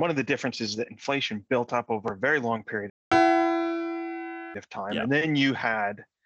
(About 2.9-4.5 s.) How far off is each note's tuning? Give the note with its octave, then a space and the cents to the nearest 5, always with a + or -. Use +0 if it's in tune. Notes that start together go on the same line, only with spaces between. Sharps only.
E4 +25 F#5 +35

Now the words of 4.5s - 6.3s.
of time and then you had